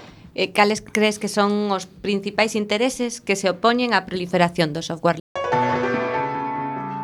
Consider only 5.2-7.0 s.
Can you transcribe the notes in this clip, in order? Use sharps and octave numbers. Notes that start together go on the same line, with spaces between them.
C#5
B4
B2 A4
C#5
B4
B2 A4
G4
A3
C#3 A4
C#3
C#3
G3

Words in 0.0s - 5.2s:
E cales crees que son os principais intereses que se opoñen á proliferación do software